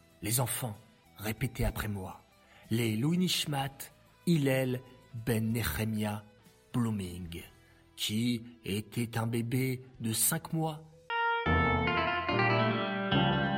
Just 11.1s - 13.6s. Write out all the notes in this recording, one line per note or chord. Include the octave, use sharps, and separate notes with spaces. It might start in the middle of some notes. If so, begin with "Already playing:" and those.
Already playing: A#4
F1 E2 E3 A#3 A4
F4
E4
F4
A#2 G3 D4 F4
G4
E4
A3
G3
C#2 C#3 F3 G3
G3